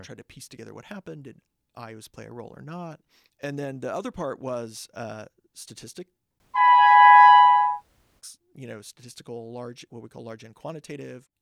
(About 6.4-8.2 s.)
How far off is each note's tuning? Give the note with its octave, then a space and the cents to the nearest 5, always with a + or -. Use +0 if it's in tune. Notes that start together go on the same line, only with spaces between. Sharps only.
G#5 +0 B5 +0